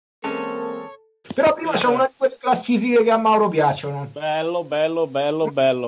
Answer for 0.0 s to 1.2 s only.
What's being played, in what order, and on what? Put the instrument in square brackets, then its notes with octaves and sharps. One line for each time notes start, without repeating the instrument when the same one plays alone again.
[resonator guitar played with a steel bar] E2 G#3 C#4 [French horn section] A#3 C4 A#4 [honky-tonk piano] A4 [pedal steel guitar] C#5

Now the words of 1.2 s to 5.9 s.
Però prima c'è una di quelle classifiche che a Mauro piacciono. Bello, bello, bello, bello.